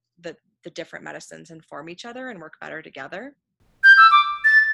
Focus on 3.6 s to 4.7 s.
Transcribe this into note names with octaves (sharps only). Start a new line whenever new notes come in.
G6
E6
D6
A6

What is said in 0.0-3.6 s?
that the different medicines inform each other and work better together.